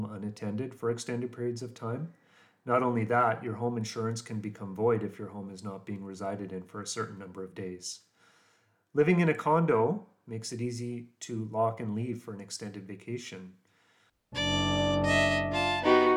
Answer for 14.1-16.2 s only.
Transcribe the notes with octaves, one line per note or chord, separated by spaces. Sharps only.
F#1 D4 D5
D#5 E5
F4 A5
B3 D#4 F#4 G4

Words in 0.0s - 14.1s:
unattended for extended periods of time. Not only that, your home insurance can become void if your home is not being resided in for a certain number of days. Living in a condo makes it easy to lock and leave for an extended vacation.